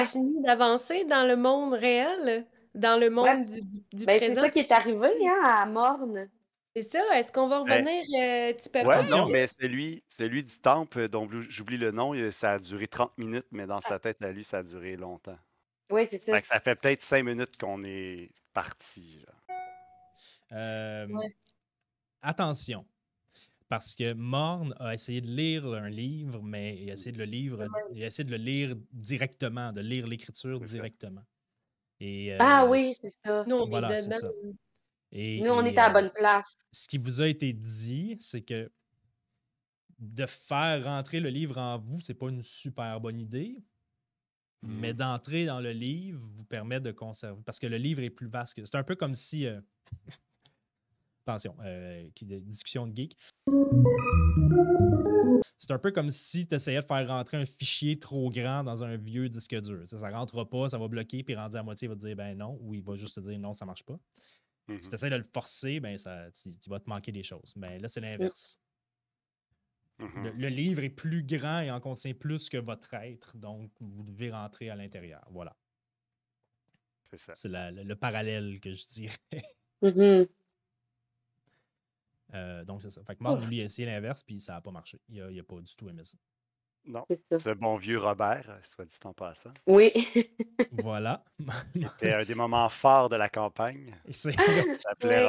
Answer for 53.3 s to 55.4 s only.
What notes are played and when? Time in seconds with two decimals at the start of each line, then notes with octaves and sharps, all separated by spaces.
53.47 C#4
53.72 B2
53.85 B4
53.98 D#6
54.12 E2
54.37 D#3
54.51 F4
54.79 G#2
54.92 D#4
55.06 G#4
55.23 B3